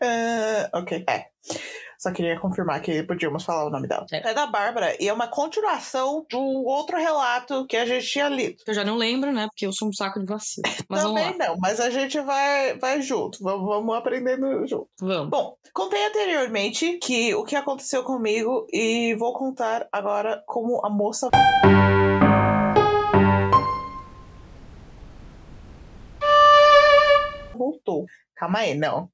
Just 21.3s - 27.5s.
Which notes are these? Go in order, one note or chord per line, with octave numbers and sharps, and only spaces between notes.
G5
G2
G#1
G#4
G2
C6
D5